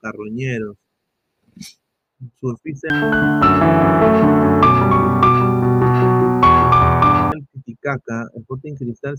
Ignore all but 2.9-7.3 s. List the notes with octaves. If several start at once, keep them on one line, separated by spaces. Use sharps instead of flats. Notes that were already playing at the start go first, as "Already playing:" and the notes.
Already playing: D3 G6
A3
F#6
D3
F#2 E6
E3
F#2
A3
D3
F#2
B2 D6
G3
C#6
B2
B2 D6
G3
B2
B2
F#3
B2
E2 C#6
B2
D6
E2
G2 D6